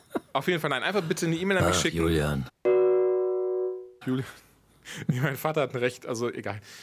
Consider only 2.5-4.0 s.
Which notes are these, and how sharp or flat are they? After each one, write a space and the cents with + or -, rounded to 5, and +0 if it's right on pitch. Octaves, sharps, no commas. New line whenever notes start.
F#4 +0 B4 -30 D5 +0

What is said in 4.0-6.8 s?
Julian. Nee, mein Vater hat ein Recht, also egal.